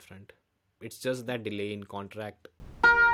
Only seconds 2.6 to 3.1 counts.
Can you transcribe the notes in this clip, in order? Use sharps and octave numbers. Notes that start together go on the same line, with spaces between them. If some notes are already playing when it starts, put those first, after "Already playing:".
A#4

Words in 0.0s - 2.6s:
front. It's just that delay in contract